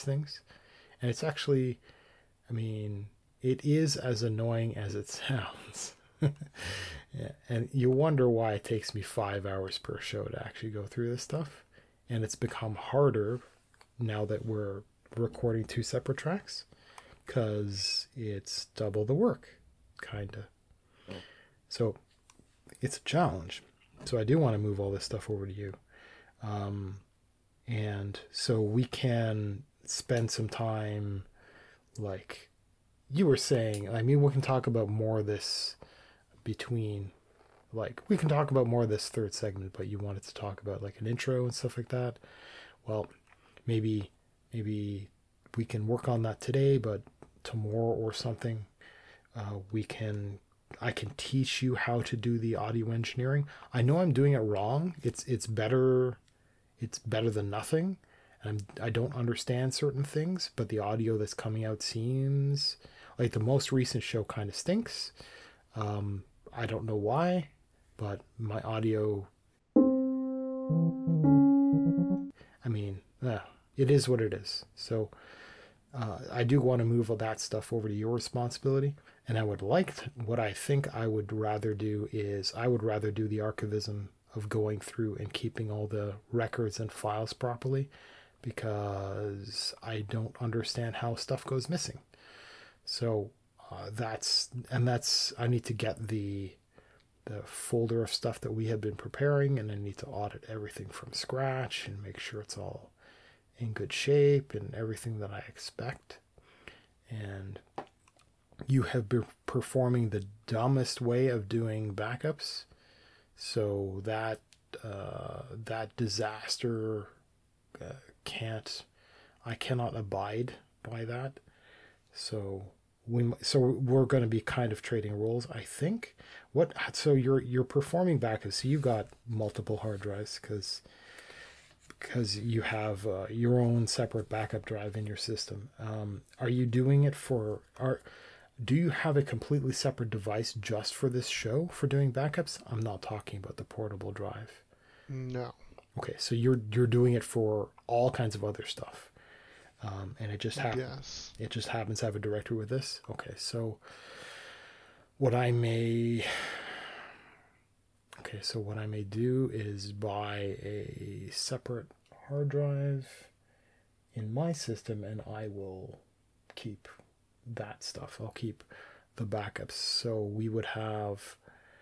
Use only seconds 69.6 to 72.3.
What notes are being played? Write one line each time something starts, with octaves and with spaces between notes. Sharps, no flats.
C4
D#3
E3
E3
D#3
D3 C#4
D#3
E3
F3
F#3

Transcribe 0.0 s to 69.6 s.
things. And it's actually, I mean, it is as annoying as it sounds. yeah, and you wonder why it takes me five hours per show to actually go through this stuff. And it's become harder now that we're recording two separate tracks because it's double the work, kind of. Oh. So it's a challenge. So I do want to move all this stuff over to you. Um, and so we can spend some time like you were saying. I mean, we can talk about more of this between like we can talk about more of this third segment but you wanted to talk about like an intro and stuff like that well maybe maybe we can work on that today, but tomorrow or something, uh, we can I can teach you how to do the audio engineering. I know I'm doing it wrong. It's it's better it's better than nothing. And I'm, I don't understand certain things, but the audio that's coming out seems like the most recent show kind of stinks. Um, I don't know why, but my audio,